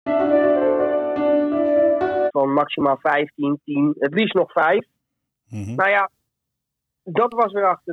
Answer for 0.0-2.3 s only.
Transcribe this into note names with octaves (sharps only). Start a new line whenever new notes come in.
D4 E5
F#4
E4
D5
F#4
C5
A4
F#4 D5
D4
E4
E4
F#4